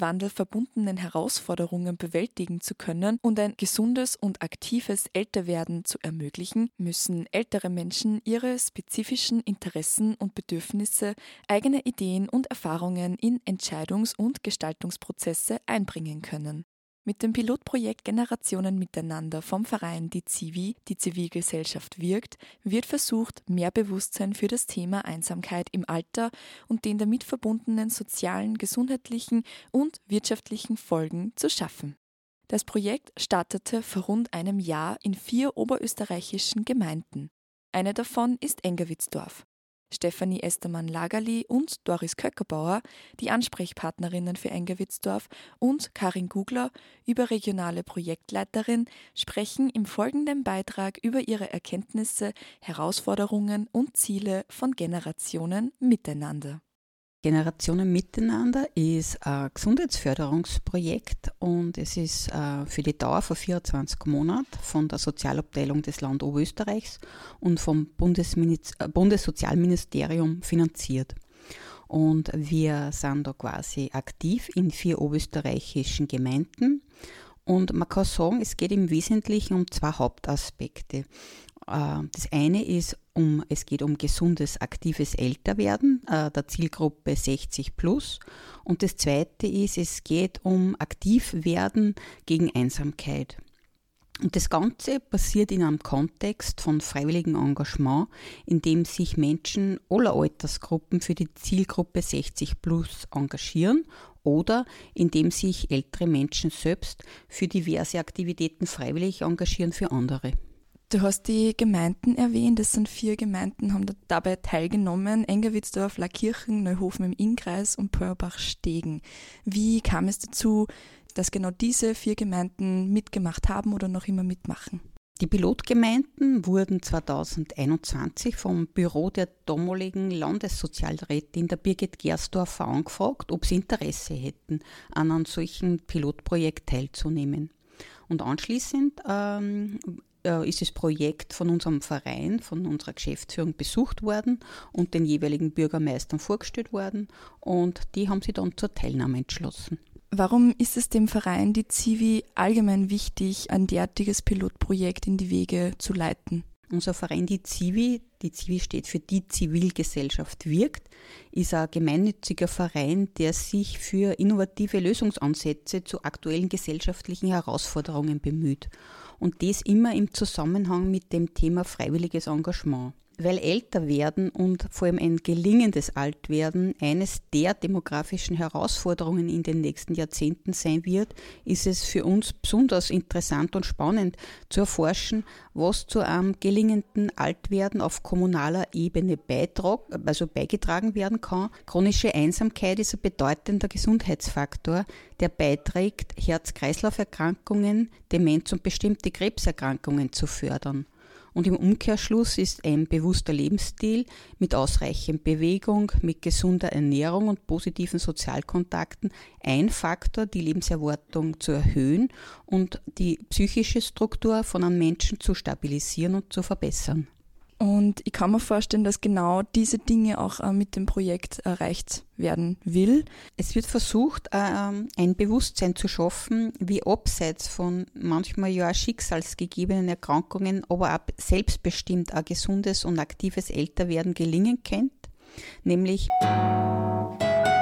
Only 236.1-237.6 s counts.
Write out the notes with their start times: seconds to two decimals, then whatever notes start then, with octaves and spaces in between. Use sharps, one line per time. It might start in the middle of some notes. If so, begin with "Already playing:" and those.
Already playing: F#5
236.21 G#2 D#3 F#3 A3
237.20 F#2 C#3 G#3 E5
237.45 F#5